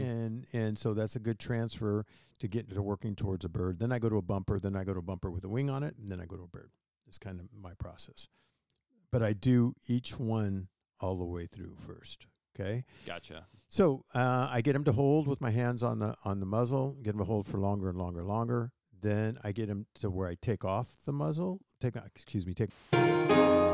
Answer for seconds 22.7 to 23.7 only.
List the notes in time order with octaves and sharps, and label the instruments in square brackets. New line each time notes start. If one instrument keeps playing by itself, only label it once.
[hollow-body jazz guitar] D#3 F4 A#4
F2 D#4 G#4